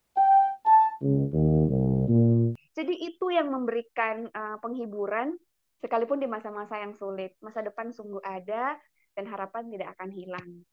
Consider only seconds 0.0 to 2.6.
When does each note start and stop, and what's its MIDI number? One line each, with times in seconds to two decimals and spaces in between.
0.17 0.48 79
0.66 0.88 81
1.02 1.23 37
1.33 1.68 39
1.68 2.04 36
2.07 2.47 46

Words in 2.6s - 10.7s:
Jadi itu yang memberikan uh, penghiburan sekalipun di masa-masa yang sulit. Masa depan sungguh ada dan harapan tidak akan hilang.